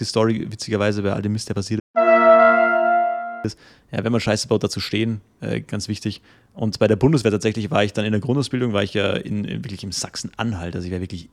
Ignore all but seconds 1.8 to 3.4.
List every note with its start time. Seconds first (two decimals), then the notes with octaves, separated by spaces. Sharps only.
1.97 A#3 F4 E5
2.39 F5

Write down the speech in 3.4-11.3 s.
ist, ja, wenn man Scheiße baut, dazu stehen, äh, ganz wichtig. Und bei der Bundeswehr tatsächlich war ich dann in der Grundausbildung, war ich ja in, in wirklich im Sachsen-Anhalt, also ich war wirklich